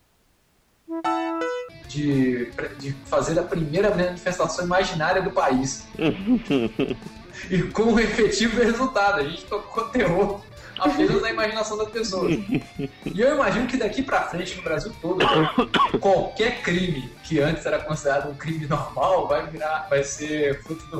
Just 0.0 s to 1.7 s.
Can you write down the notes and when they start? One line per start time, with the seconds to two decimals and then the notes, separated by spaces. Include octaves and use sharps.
0.88 E4
1.04 E4 F#5 A5 E6
1.41 B4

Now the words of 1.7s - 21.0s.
de, de fazer a primeira manifestação imaginária do país. e com um efetivo resultado, a gente tocou terror apenas na imaginação das pessoas. E eu imagino que daqui pra frente, no Brasil todo, qualquer crime que antes era considerado um crime normal vai virar, vai ser fruto do